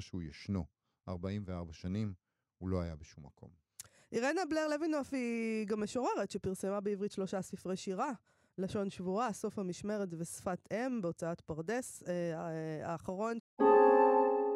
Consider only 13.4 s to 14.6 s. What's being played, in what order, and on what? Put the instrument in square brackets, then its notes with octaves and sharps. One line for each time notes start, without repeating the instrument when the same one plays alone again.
[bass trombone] C4 [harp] C#4 G#4 [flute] A5